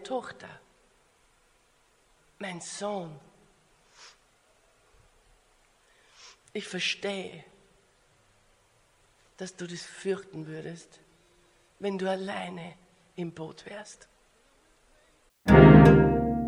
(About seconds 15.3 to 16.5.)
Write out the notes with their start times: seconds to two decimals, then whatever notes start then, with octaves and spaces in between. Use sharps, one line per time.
15.48 C#2 C3 D#3 G#3 A#3
15.85 A#3